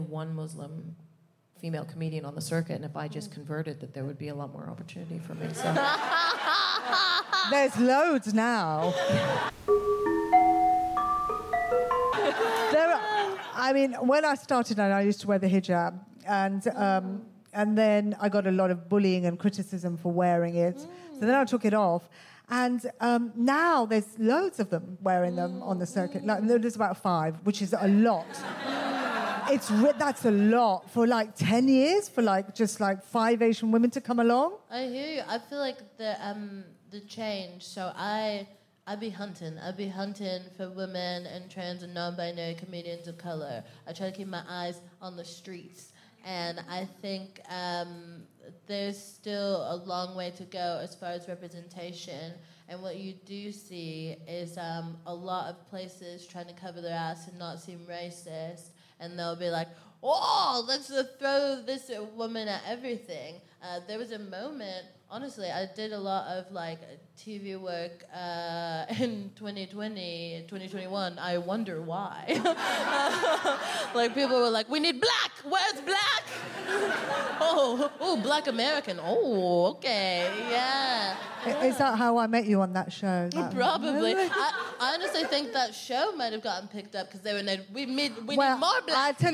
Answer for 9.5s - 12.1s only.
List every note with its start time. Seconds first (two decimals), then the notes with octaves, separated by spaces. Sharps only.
9.68 G#4
10.06 E4
10.33 F#5
10.97 D6
11.29 A4
11.53 F5
11.71 B4
11.91 C6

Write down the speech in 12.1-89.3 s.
there are, I mean, when I started, out, I used to wear the hijab, and um, and then I got a lot of bullying and criticism for wearing it. So then I took it off, and um, now there's loads of them wearing them on the circuit. Like there's about five, which is a lot. It's re- that's a lot for like ten years for like just like five Asian women to come along. I hear you. I feel like the um the change. So I I be hunting. I be hunting for women and trans and non-binary comedians of color. I try to keep my eyes on the streets, and I think um, there's still a long way to go as far as representation. And what you do see is um, a lot of places trying to cover their ass and not seem racist, and they'll be like, "Oh, let's throw this woman at everything." Uh, there was a moment, honestly, I did a lot of like TV work uh, in 2020, 2021. I wonder why. like people were like, "We need black. Where's black?" oh, oh, black American. Oh, okay, yeah. Is that how I met you on that show? That- Probably. I, I honestly think that show might have gotten picked up because they were like, we need, we well, need more black. I'll tell